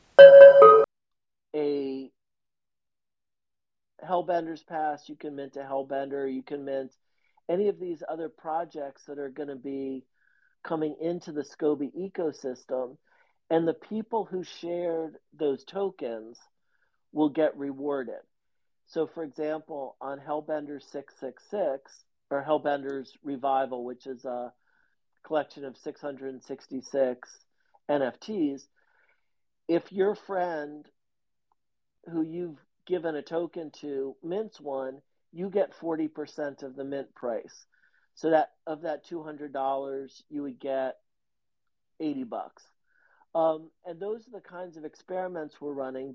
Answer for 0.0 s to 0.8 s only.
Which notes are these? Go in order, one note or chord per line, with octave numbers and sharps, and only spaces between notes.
C#5
C#5
A4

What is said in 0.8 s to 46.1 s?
a Hellbender's Pass, you can mint a Hellbender, you can mint any of these other projects that are going to be coming into the Scoby ecosystem. And the people who shared those tokens will get rewarded. So, for example, on Hellbender 666 or Hellbender's Revival, which is a collection of 666 NFTs, if your friend who you've given a token to mints one, you get 40% of the mint price. So that of that $200, you would get 80 bucks. Um, and those are the kinds of experiments we're running.